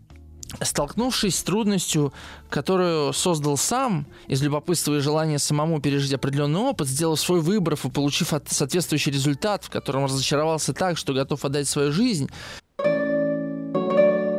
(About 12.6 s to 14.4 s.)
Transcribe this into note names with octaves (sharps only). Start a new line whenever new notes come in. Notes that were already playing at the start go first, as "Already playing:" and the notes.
C#5
E3 A3 C#4 D5
F#3 A3 D4 F#4 C#5
C#5
D5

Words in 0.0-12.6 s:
столкнувшись с трудностью, которую создал сам, из любопытства и желания самому пережить определенный опыт, сделав свой выбор и получив соответствующий результат, в котором разочаровался так, что готов отдать свою жизнь,